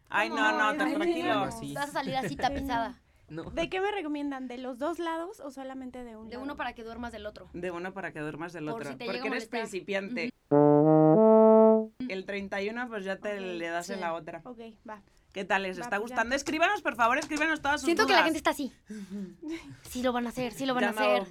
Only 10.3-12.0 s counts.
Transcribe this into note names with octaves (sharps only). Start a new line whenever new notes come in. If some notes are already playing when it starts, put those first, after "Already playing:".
D3
D#3
A3